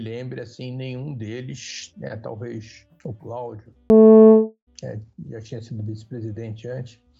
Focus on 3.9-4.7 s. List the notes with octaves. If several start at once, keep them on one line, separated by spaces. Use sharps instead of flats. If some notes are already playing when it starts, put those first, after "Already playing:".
Already playing: A3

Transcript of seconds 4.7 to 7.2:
é, já tinha sido vice-presidente antes,